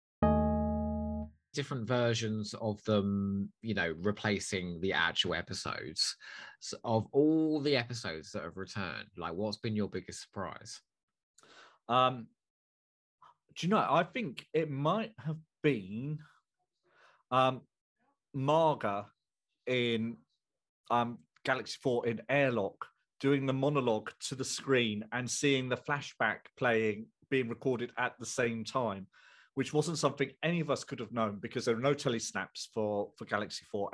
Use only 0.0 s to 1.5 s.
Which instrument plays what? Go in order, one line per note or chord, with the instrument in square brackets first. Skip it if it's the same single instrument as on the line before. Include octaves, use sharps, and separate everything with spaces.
[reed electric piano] D#2 A3 D#5 G#5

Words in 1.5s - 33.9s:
different versions of them, you know, replacing the actual episodes So of all the episodes that have returned? Like, what's been your biggest surprise? Um, do you know? I think it might have been um, Maaga in um, Galaxy Four in Airlock doing the monologue to the screen and seeing the flashback playing being recorded at the same time, which wasn't something any of us could have known because there are no telesnaps for for Galaxy Four